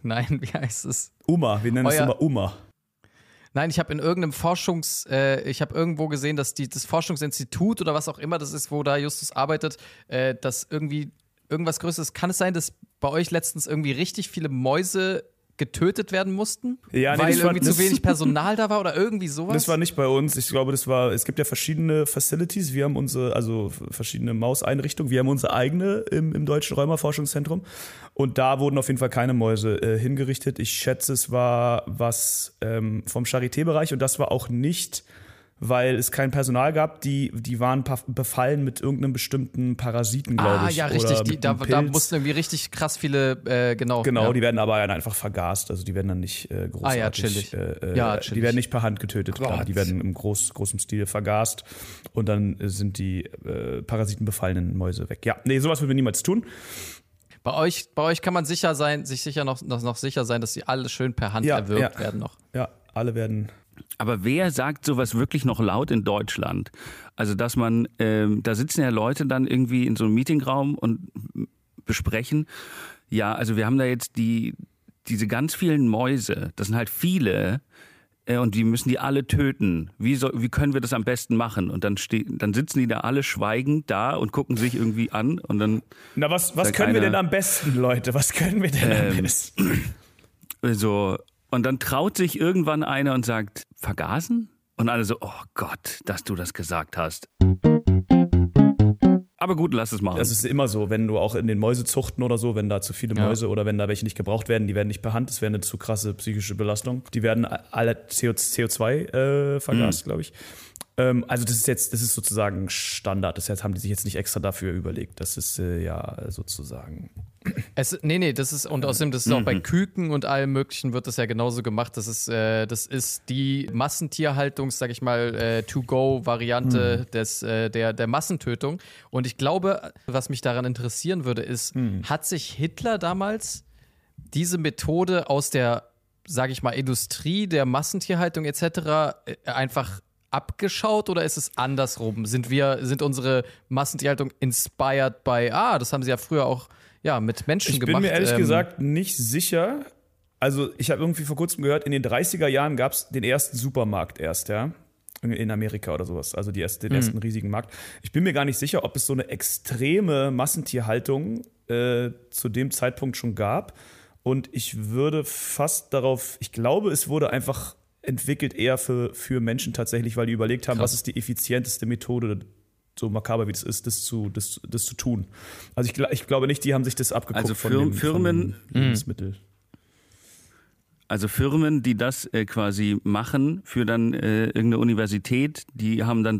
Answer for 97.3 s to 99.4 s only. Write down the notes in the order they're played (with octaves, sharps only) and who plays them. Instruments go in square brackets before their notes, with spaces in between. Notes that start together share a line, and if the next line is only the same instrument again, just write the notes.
[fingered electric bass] F#2
D#3 A#3
F#2
F3 C4
F2
C#3 G#3 C#4
G#2
F#3 C4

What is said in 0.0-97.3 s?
Nein, wie heißt es? Uma, wir nennen es Euer- immer Uma. Nein, ich habe in irgendeinem Forschungs, äh, ich habe irgendwo gesehen, dass die, das Forschungsinstitut oder was auch immer das ist, wo da Justus arbeitet, äh, dass irgendwie irgendwas Größeres. Kann es sein, dass bei euch letztens irgendwie richtig viele Mäuse getötet werden mussten? Ja, nee, weil war- irgendwie zu wenig Personal da war oder irgendwie sowas? Das war nicht bei uns. Ich glaube, das war, es gibt ja verschiedene Facilities. Wir haben unsere, also verschiedene Mauseinrichtungen. Wir haben unsere eigene im, im Deutschen Rheumaforschungszentrum. Und da wurden auf jeden Fall keine Mäuse äh, hingerichtet. Ich schätze, es war was ähm, vom Charité-Bereich und das war auch nicht, weil es kein Personal gab. Die, die waren befallen mit irgendeinem bestimmten Parasiten, glaube ah, ich. ja, oder richtig. Die, mit da, da mussten irgendwie richtig krass viele, äh, genau. Genau, ja. die werden aber einfach vergast. Also die werden dann nicht äh, großartig. Ah ja, chillig. Äh, äh, Ja, Die chillig. werden nicht per Hand getötet, klar. Die werden im groß, großem Stil vergast und dann sind die äh, parasitenbefallenen Mäuse weg. Ja, nee, sowas würden wir niemals tun. Bei euch, bei euch kann man sicher sein, sich sicher noch, noch, noch sicher sein, dass die alle schön per Hand Ja, erwürgt ja. werden noch. Ja, alle werden. Aber wer sagt sowas wirklich noch laut in Deutschland? Also, dass man, ähm, da sitzen ja Leute dann irgendwie in so einem Meetingraum und besprechen, ja, also wir haben da jetzt die, diese ganz vielen Mäuse, das sind halt viele, äh, und die müssen die alle töten. Wie, soll, wie können wir das am besten machen? Und dann, ste dann sitzen die da alle schweigend da und gucken sich irgendwie an und dann Na, was, was können wir einer- denn am besten, Leute? Was können wir denn am Ähm, besten? so, und dann traut sich irgendwann einer und sagt, vergasen? Und alle so, oh Gott, dass du das gesagt hast.